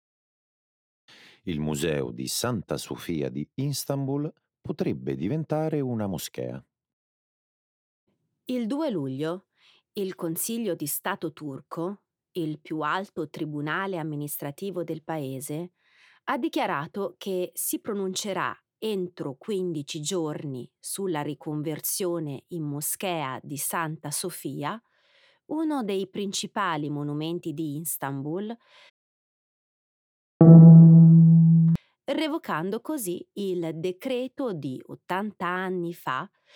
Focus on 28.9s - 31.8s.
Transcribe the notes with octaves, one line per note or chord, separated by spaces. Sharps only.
E3